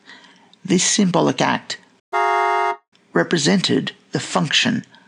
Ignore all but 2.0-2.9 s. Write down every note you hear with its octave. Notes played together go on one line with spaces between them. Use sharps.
F#4 G#4 F5 A#5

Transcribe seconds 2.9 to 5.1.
represented the function